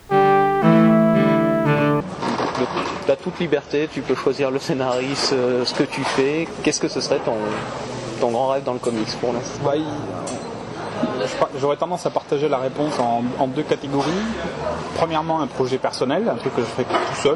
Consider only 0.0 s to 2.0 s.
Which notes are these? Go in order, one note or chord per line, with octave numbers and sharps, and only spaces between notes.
D3 G3 G4
E3 A3 E4
D3 G3
D3 D4